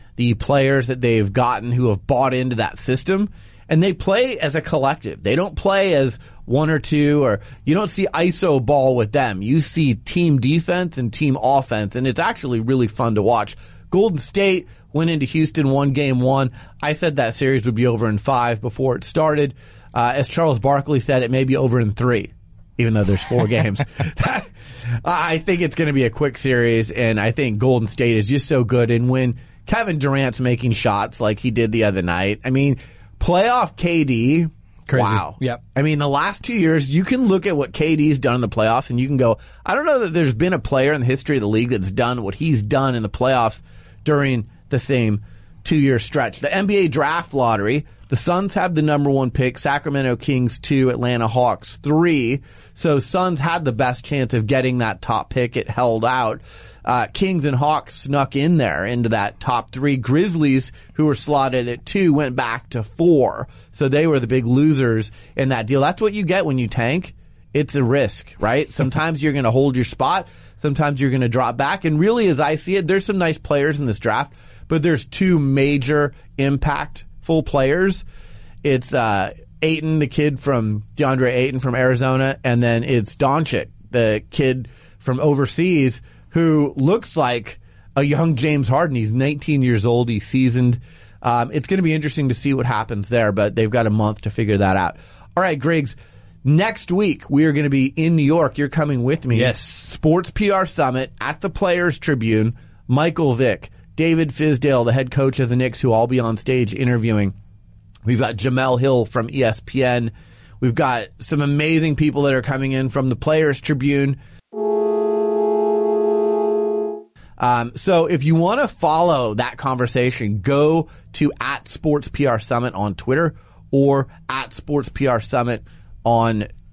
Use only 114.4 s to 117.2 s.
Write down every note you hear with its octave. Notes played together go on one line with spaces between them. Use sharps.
A3 F4 F#4 G#4